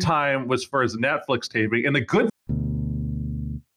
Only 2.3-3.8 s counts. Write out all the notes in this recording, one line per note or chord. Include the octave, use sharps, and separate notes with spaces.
D2 B2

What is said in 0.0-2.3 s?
time was for his Netflix taping. And the good